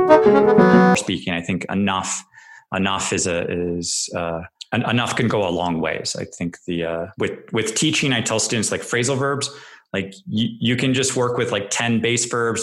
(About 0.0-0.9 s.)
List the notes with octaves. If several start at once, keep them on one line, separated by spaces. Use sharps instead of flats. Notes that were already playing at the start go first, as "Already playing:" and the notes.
Already playing: F#4
D#4 A4
G#3
C#4
B3 A4
F#3 B3
F#3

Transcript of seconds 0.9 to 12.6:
speaking. I think enough enough is a is uh, enough can go a long ways. I think the uh, with with teaching, I tell students like phrasal verbs like you, you can just work with like 10 base verbs